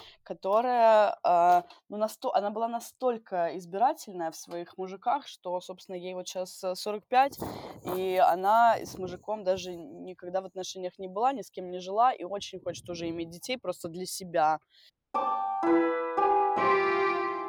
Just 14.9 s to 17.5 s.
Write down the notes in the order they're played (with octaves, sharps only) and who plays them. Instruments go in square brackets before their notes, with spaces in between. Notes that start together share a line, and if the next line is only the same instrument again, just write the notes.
[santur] G5 A5 D6
E4 B4
G4 G#5
[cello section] F4 G4 [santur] C5 E5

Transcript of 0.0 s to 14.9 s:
которая, а, ну, насто... она была настолько избирательная в своих мужиках, что, собственно, ей вот сейчас 45, и она с мужиком даже никогда в отношениях не была, ни с кем не жила, и очень хочет уже иметь детей просто для себя,